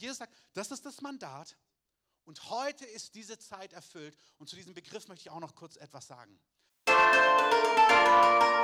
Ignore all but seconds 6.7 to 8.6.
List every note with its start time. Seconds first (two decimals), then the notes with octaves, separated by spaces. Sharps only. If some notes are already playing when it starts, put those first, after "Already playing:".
6.87 A3 D4 F4 C5
7.13 C5
7.38 B4
7.51 A#4
7.65 A#4
7.77 A4
7.89 A#3 D4 F4 A#4
8.06 B4
8.23 A#4
8.41 A#4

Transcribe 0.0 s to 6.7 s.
Jesus sagt, das ist das Mandat. Und heute ist diese Zeit erfüllt. Und zu diesem Begriff möchte ich auch noch kurz etwas sagen.